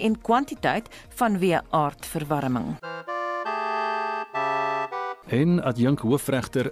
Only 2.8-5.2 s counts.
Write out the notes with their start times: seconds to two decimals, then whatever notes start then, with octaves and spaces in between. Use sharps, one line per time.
2.83 E3 C5 F6
3.07 F4 D5
3.45 A3 G4 G#4 A5 G6
4.34 C#3 G4 E5 A5
4.92 G4 B4 F#5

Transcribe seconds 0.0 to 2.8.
en kwantiteit vanweë aardverwarming.